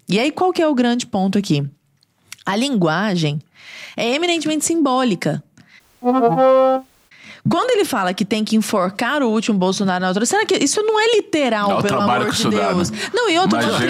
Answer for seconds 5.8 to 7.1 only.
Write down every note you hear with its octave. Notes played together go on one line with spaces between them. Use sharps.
B3
C4
A#3
E3
C4